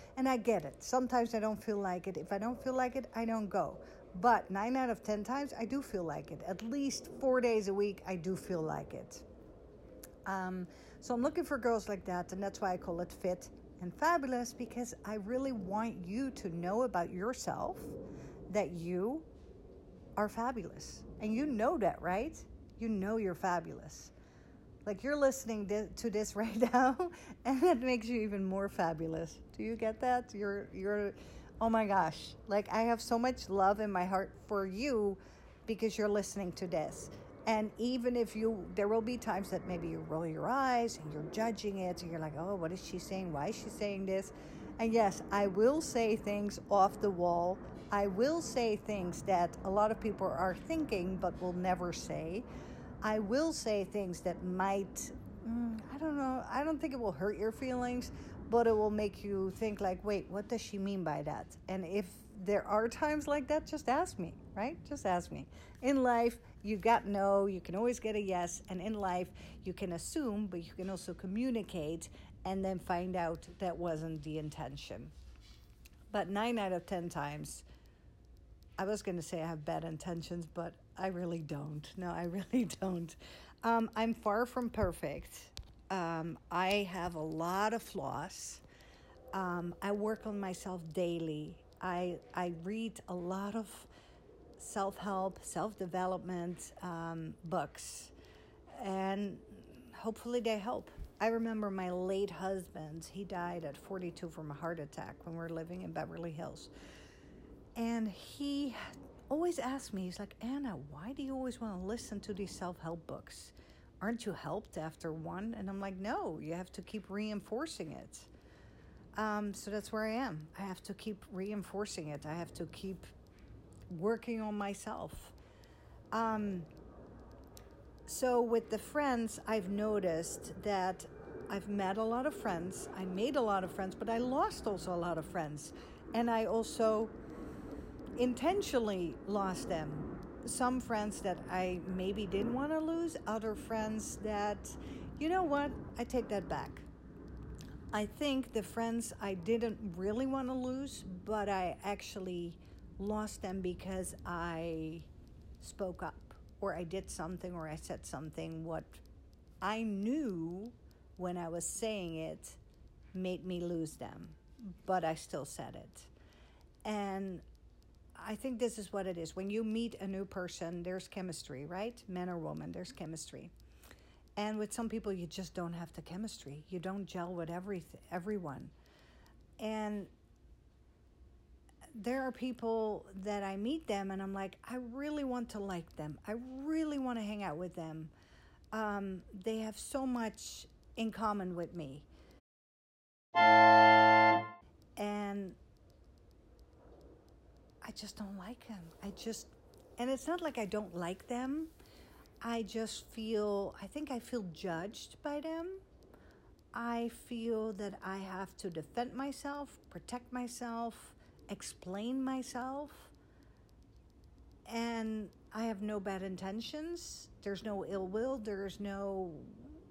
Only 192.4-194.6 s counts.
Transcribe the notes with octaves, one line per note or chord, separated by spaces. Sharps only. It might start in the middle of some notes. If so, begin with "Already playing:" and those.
A2 F5 A5 C6